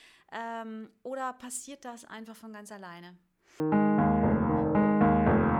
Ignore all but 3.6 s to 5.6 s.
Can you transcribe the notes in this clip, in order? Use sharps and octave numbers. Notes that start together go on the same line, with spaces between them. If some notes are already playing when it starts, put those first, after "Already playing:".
Already playing: D#3
G#3
D#2
F1
D#3
G#3
D#2
F1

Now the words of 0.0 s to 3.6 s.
Ähm, oder passiert das einfach von ganz alleine?